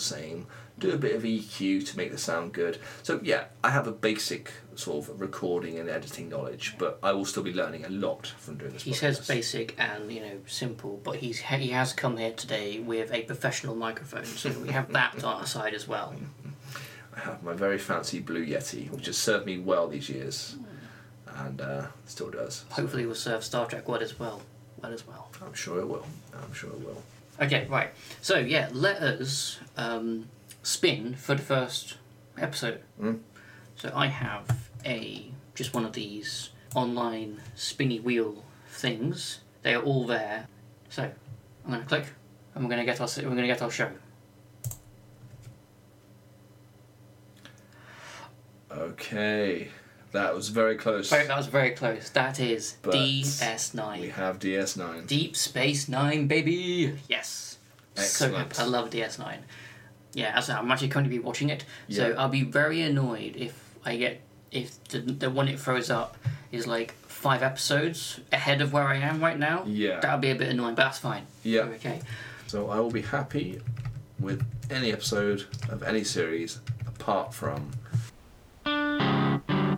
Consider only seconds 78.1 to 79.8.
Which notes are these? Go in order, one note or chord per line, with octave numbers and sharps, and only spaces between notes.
D4
C#3 F3 G#3 G4
D3 F#3 G3